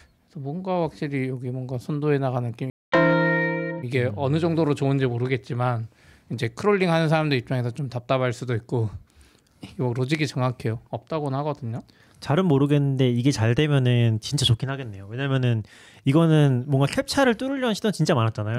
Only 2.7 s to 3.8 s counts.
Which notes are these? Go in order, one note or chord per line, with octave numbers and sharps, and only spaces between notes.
E3 D4 E4 A#4 C5